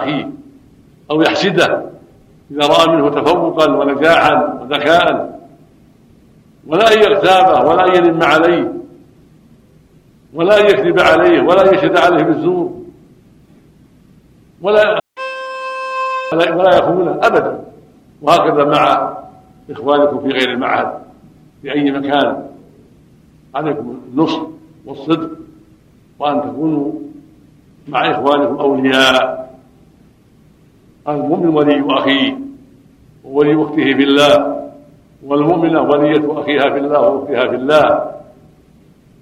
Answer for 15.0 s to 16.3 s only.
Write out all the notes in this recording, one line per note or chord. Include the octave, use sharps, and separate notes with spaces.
C5